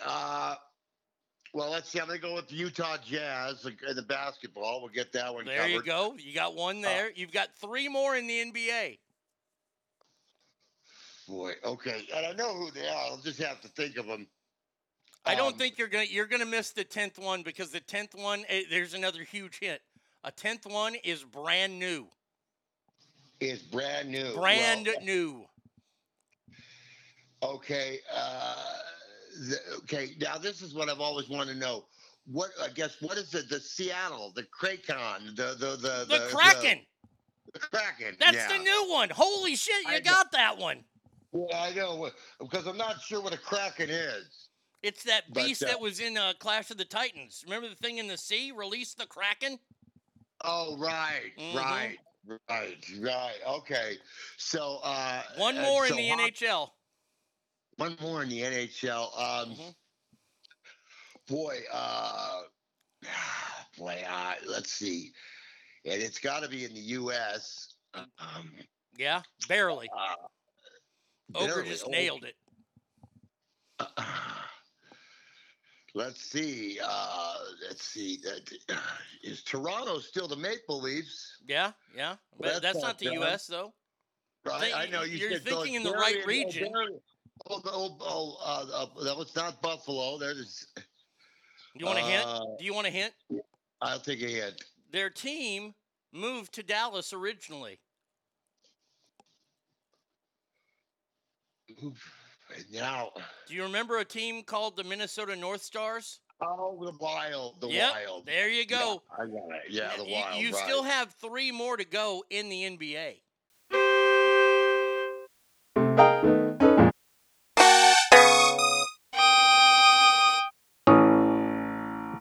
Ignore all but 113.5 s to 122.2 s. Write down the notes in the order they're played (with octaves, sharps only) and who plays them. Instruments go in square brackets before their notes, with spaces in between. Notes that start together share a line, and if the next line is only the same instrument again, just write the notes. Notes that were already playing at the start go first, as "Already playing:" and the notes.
[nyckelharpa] G4 C5
[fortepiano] C3 A3
G#4 A#4 D#5 F5 G5 A#5
D#3 A3 B3 D#4
C#4 D#4 A4 B4
F2 A#2 F3 G#3
[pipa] A#3 F#4 [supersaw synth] F#5 G5 A5
[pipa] C#3 B3 [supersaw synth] C#6 D#6
[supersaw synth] D#6
[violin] G5 D#6
[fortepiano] A1 E3 D#6 [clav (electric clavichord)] C#4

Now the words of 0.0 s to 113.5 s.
Uh, well, let's see. I'm going to go with the Utah Jazz in the basketball. We'll get that one There covered. you go. You got one there. You've got three more in the NBA. Boy, okay. And I know who they are. I'll just have to think of them. I don't Um, think you're gonna you're gonna miss the tenth one because the tenth one eh, there's another huge hit. A tenth one is brand new. Is brand new. Brand Well, new. Okay. Uh, the, okay. Now this is what I've always wanted to know. What I guess what is it? The Seattle, the Kraken, the the the The Kraken. The, Kraken. That's yeah. the new one. Holy shit, you I got that one. Yeah, I know because I'm not sure what a Kraken is. It's that But, beast uh, that was in uh, Clash of the Titans. Remember the thing in the sea? Release the Kraken? Oh, right, Mhm. right, right, right. Okay. So uh, One uh, more in the Hawk- NHL. One more in the NHL. Um, Mm-hmm. Boy, uh, boy, uh, let's see. And it's got to be in the U.S. Um, Yeah, barely. uh, Ogre just Oh, nailed it. Let's see. Uh, let's see. Uh, is Toronto still the Maple Leafs? Yeah, yeah. But That's that's, not the. U.S. though. Right. I know you you're thinking in the right region. Oh, oh, oh, uh, uh, that was not Buffalo. There's. You want a Uh, hint? Do you want a hint? I'll take a hint. Their team moved to Dallas originally. Now, Do you remember a team called the Minnesota North Stars? oh, the Wild, the Yep, Wild. There you go. Yeah, I got it. Yeah, the you, Wild. you right. still have three more to go in the NBA.